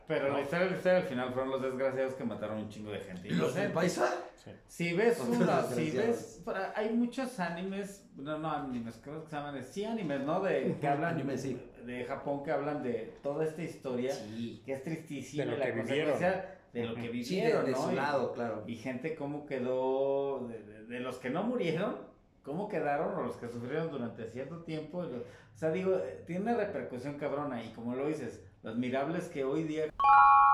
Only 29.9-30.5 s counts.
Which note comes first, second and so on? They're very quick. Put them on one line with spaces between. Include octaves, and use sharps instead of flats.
C#6 G#5 E6 F6 B5